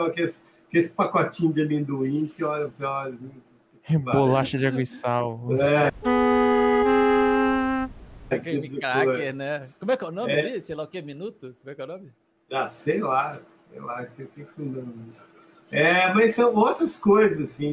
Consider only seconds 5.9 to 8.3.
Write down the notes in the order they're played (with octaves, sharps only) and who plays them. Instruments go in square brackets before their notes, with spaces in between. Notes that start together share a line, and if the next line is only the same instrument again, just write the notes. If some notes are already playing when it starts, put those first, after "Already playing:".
[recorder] B3 [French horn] G#4
[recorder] C4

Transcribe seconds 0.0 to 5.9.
aqueles, aqueles pacotinhos de amendoim, você olha, você olha assim, Bolacha de água e sal. É,